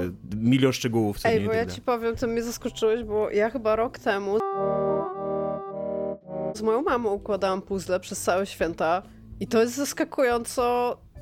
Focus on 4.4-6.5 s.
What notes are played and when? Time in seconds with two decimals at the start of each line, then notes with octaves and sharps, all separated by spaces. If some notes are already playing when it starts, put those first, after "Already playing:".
Already playing: G4
4.55 D#2 D#3 G3
4.87 D#4
4.95 E4
5.03 F#4
5.11 D#2 D#3 G3 G4
5.68 D#2 D#3 G3
6.23 D#2 D#3 F#3